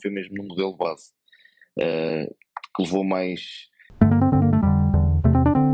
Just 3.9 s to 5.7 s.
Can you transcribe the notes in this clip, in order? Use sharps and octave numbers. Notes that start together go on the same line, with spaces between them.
G2 D3 A3
A#3
C4
G2 D3 C4
A#3
A3
F2 D3 G3
E2 D3
E2 C3 A3
C4
D4
D3 C4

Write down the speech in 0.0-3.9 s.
foi mesmo no modelo base, uh, que levou mais,